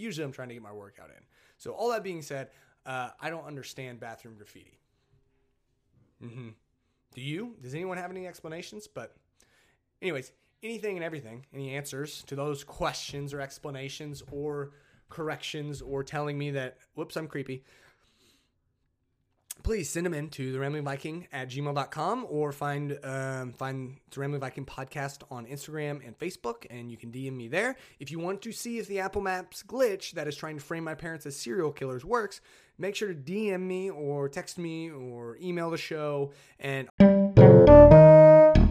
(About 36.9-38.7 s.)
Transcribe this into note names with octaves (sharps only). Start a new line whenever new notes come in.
G3
F2 A#2 C#3 F#3
D#1 D4
D#3 D#4
D#1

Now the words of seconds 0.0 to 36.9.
usually I'm trying to get my workout in. So all that being said, uh, I don't understand bathroom graffiti. Mm-hmm. Do you? Does anyone have any explanations? But, anyways, anything and everything, any answers to those questions or explanations or corrections or telling me that, whoops, I'm creepy, please send them in to the Rambling Viking at gmail.com or find um, find the Rambling Viking podcast on Instagram and Facebook, and you can DM me there. If you want to see if the Apple Maps glitch that is trying to frame my parents as serial killers works, make sure to DM me or text me or email the show, and